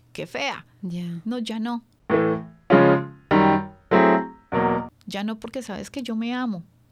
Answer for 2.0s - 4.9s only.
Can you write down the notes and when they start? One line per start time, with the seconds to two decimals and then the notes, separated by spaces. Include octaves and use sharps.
2.10 A2 E3 A3
2.70 C#3 F3 G#3 C#4 F4
3.31 F#2 D#3 G3
3.91 F#3 A3 C4 E4 G#4
4.52 E2 B2 F#3 A#3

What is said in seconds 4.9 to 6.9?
ya no porque sabes que yo me amo.